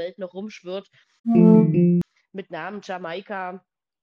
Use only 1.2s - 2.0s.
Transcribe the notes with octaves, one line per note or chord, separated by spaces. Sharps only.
A#3
F3 A3
D#3
F3